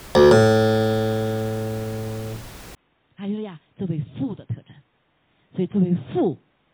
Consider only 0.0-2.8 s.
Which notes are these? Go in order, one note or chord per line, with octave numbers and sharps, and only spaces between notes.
D2
A2